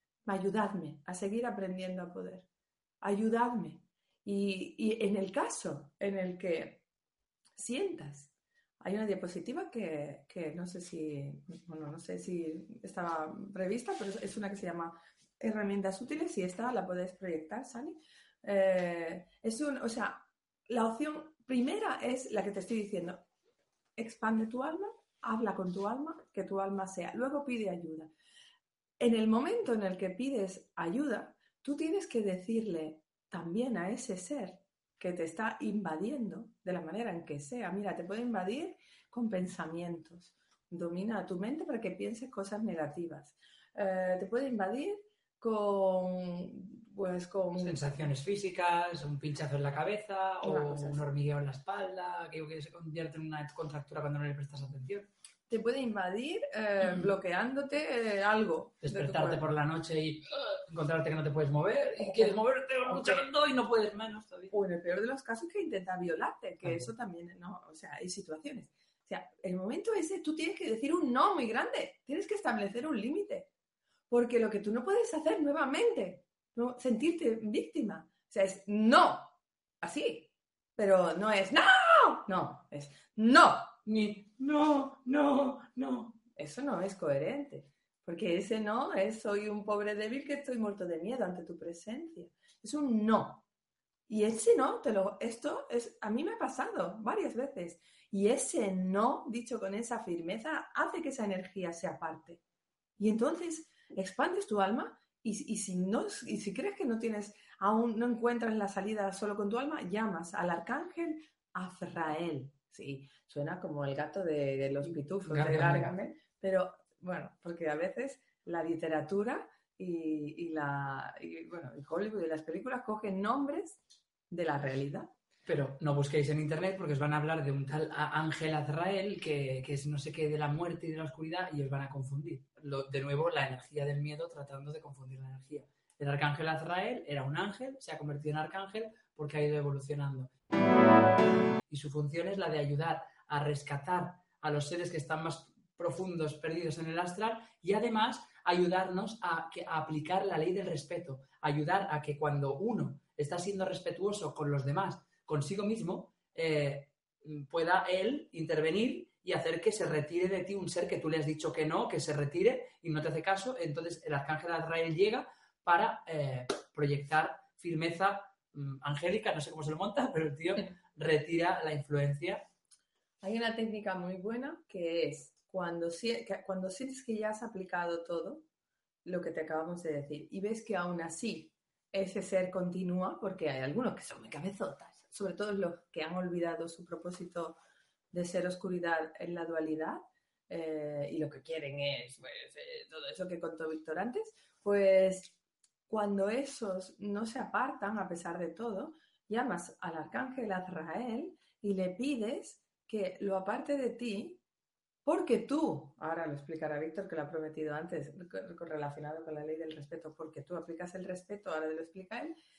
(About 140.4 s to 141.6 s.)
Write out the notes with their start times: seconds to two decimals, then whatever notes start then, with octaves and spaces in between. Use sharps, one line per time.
140.52 A2 E3 F#3 G3 B3 E4
141.18 F#3 A3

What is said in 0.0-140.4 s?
ayudadme a seguir aprendiendo a poder, ayudadme. Y, en el caso en el que sientas, hay una diapositiva que, no sé si, bueno, no sé si estaba prevista, pero es una que se llama herramientas útiles y esta la puedes proyectar, Sani. Eh, es un, o sea, la opción primera es la que te estoy diciendo. Expande tu alma, habla con tu alma, que tu alma sea. Luego pide ayuda. En el momento en el que pides ayuda, tú tienes que decirle también a ese ser que te está invadiendo, de la manera en que sea. Mira, te puede invadir con pensamientos. Domina tu mente para que pienses cosas negativas. Eh, te puede invadir con, pues, con Sensaciones físicas, un pinchazo en la cabeza o un hormigueo en la espalda, que, que se convierte en una contractura cuando no le prestas atención. Te puede invadir eh, bloqueándote eh, algo. de Despertarte cuerpo. por la noche y ¡ah! encontrarte que no te puedes mover y quieres moverte luchando y no puedes menos todavía. O en el peor de los casos que intenta violarte, que También. eso también, no, o sea, hay situaciones. O sea, el momento ese tú tienes que decir un no muy grande, tienes que establecer un límite, porque lo que tú no puedes hacer nuevamente, no sentirte víctima, o sea, es no, así, pero no es no, no, es no, Ni no, no, no. eso no es coherente, porque ese no es soy un pobre débil que estoy muerto de miedo ante tu presencia, es un no. Y ese no, te lo, esto es, a mí me ha pasado varias veces. Y ese no, dicho con esa firmeza, hace que esa energía se aparte. Y entonces expandes tu alma y, y si, no, y si crees que no tienes, aún no encuentras la salida solo con tu alma, llamas al arcángel Azrael. Sí, suena como el gato de, de los pitufos, de Gárgame. Gárgame, pero bueno, porque a veces la literatura y, y la, y, bueno, y Hollywood y las películas cogen nombres de la realidad. Pero no busquéis en internet porque os van a hablar de un tal Ángel Azrael que, que es no sé qué de la muerte y de la oscuridad y os van a confundir. Lo- de nuevo, la energía del miedo tratando de confundir la energía. El arcángel Azrael era un ángel, se ha convertido en arcángel porque ha ido evolucionando.